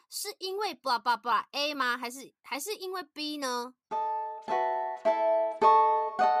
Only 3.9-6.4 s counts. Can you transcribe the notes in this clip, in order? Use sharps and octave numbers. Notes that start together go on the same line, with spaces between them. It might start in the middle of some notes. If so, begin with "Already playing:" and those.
A4 D#5 A5
F#4 B4 E5 A5
E4 A4 E5 A5
A4 D#5 A5 C#6
A4 D#5 F#5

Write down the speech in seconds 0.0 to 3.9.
是因为 blah blah blah A 吗？还是还是因为 B 呢？